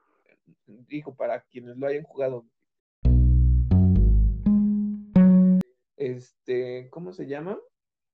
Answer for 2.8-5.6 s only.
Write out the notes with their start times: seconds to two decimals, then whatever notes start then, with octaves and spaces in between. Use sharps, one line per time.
3.05 B1
3.71 F#2
3.96 G#1
4.46 G#3
5.16 F#3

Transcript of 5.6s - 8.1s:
este, ¿cómo se llama?